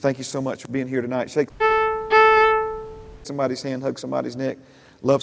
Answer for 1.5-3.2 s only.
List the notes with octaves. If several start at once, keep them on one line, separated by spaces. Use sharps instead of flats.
A4
A4